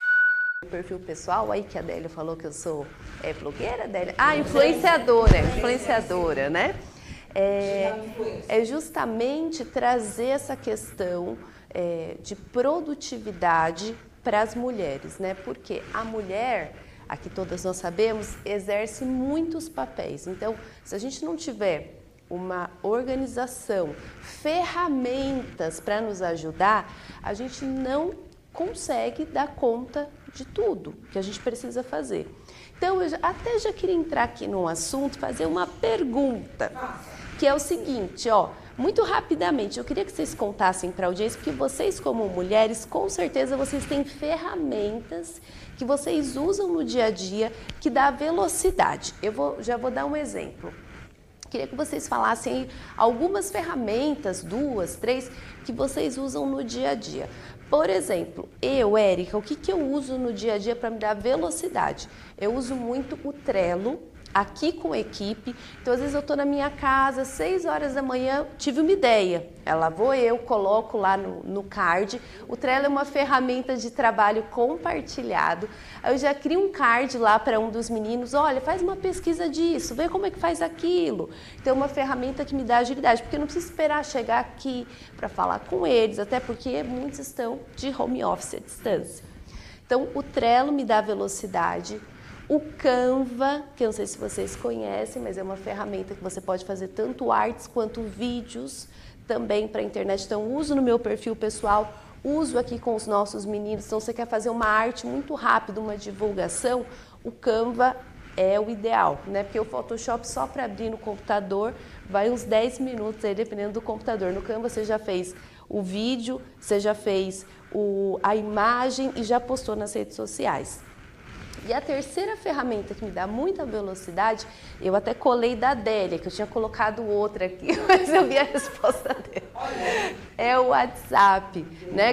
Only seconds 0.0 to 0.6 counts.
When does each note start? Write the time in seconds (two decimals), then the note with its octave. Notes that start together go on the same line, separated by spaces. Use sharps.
0.01 F#6